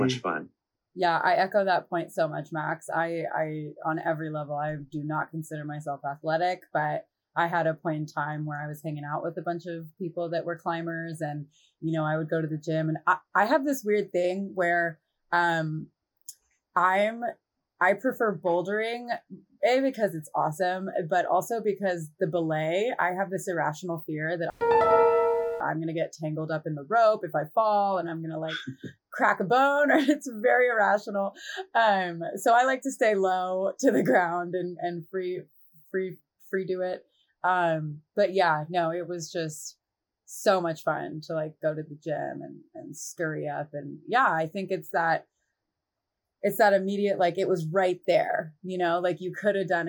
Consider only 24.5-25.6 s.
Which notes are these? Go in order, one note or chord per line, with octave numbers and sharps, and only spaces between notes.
A#4
A5
E5
A#4